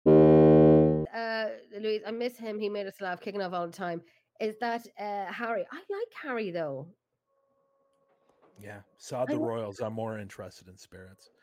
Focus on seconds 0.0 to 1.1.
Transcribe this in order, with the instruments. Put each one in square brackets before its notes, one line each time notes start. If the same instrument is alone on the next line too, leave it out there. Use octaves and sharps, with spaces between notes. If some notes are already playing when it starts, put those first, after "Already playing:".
[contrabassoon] D#2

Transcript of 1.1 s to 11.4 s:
Uh, Louise, I miss him. He made us laugh, kicking off all the time. Is that uh Harry? I like Harry though. Yeah, sod the like- Royals. I'm more interested in spirits.